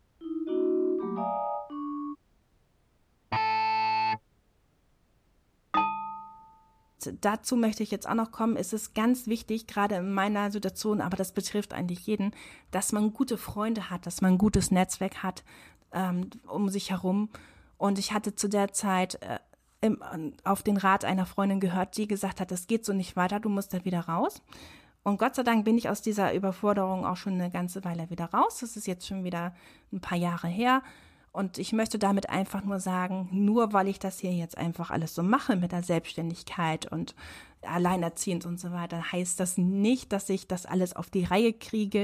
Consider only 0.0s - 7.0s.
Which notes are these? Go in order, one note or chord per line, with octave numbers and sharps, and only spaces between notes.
D#4 E4
A#3 D4 E4 F#4 D#5
F#3 A3 A#3 G4 B5 D6
D5 E5 F5 G#5 A#5 D#6
D4 C#6
A2 A4
A5 D#6